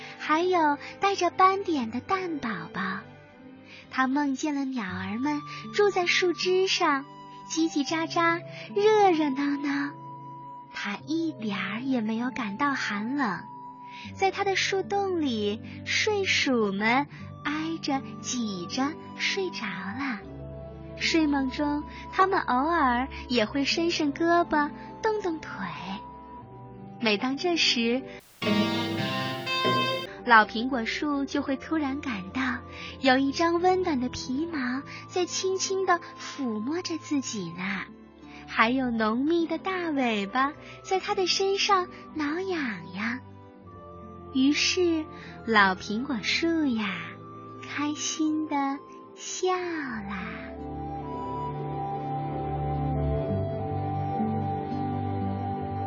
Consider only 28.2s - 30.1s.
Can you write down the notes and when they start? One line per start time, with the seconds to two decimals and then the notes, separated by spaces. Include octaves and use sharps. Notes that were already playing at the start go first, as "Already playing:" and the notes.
28.42 G#2 E3 G3 G#3 A#3 C#6
28.98 C3
29.24 F4
29.47 C5
29.65 B1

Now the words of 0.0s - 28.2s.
还有带着斑点的蛋宝宝。它梦见了鸟儿们住在树枝上。叽叽喳喳，热热闹闹，它一点儿也没有感到寒冷。在它的树洞里，睡鼠们挨着挤着睡着了。睡梦中，它们偶尔也会伸伸胳膊，动动腿。每当这时，